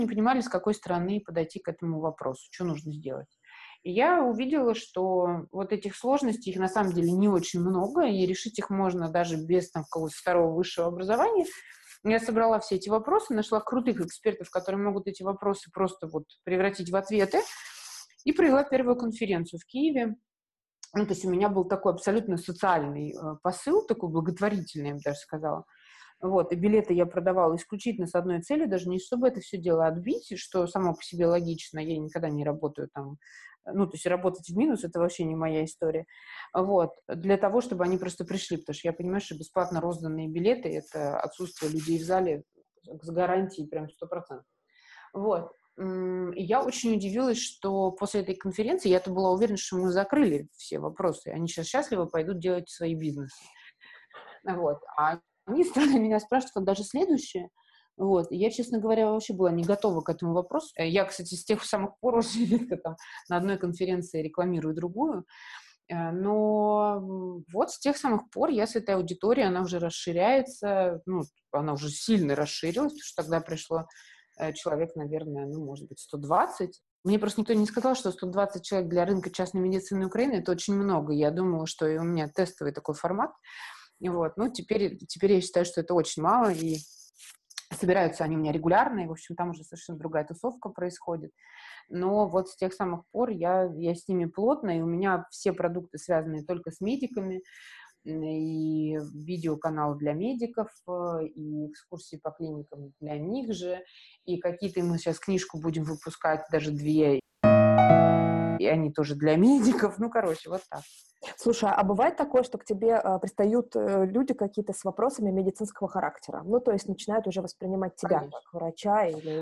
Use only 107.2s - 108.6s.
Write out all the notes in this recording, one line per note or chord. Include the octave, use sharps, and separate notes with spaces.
A2 D#5
F#5
E3 E5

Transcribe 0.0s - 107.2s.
не понимали, с какой стороны подойти к этому вопросу, что нужно сделать. И я увидела, что вот этих сложностей, их на самом деле не очень много, и решить их можно даже без там, какого-то второго высшего образования– я собрала все эти вопросы, нашла крутых экспертов, которые могут эти вопросы просто вот превратить в ответы, и провела первую конференцию в Киеве. Ну, то есть у меня был такой абсолютно социальный э, посыл, такой благотворительный, я бы даже сказала. Вот, и билеты я продавала исключительно с одной целью, даже не чтобы это все дело отбить, что само по себе логично, я никогда не работаю там, ну, то есть работать в минус, это вообще не моя история. Вот, для того, чтобы они просто пришли, потому что я понимаю, что бесплатно розданные билеты– это отсутствие людей в зале с гарантией прям 100%. Вот, я очень удивилась, что после этой конференции, я-то была уверена, что мы закрыли все вопросы, они сейчас счастливо пойдут делать свои бизнесы. Вот. А они стали меня спрашивать даже следующее. Вот. Я, честно говоря, вообще была не готова к этому вопросу. Я, кстати, с тех самых пор уже редко там на одной конференции рекламирую другую. Э, но вот с тех самых пор я с этой аудиторией, она уже расширяется, ну, она уже сильно расширилась, потому что тогда пришло э, человек, наверное, ну, может быть, 120. Мне просто никто не сказал, что 120 человек для рынка частной медицины Украины– это очень много. Я думала, что и у меня тестовый такой формат– вот. Ну, теперь, теперь я считаю, что это очень мало, и собираются они у меня регулярно, и, в общем, там уже совершенно другая тусовка происходит. Но вот с тех самых пор я, я с ними плотно, и у меня все продукты, связанные только с медиками, и видеоканал для медиков, э, и экскурсии по клиникам для них же, и какие-то мы сейчас книжку будем выпускать, даже две,